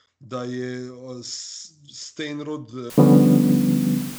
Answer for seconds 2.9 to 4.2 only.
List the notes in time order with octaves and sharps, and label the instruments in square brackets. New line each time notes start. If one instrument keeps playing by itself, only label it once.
[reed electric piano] D3 F3 G3 B3 C#4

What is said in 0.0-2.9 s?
da je Steinrod,